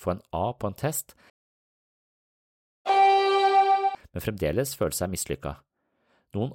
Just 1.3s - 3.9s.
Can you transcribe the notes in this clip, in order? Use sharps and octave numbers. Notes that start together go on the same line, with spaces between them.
G4 G5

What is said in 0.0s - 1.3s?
få en A på en test,